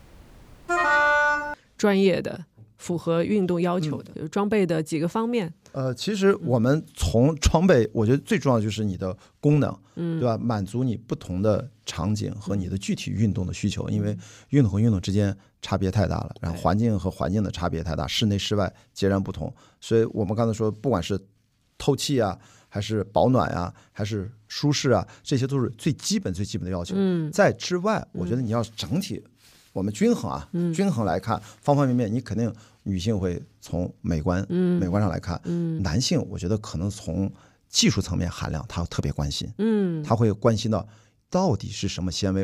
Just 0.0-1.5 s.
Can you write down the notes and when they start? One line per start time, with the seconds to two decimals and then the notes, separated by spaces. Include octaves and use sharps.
0.69 F4
0.76 D#5
0.83 D4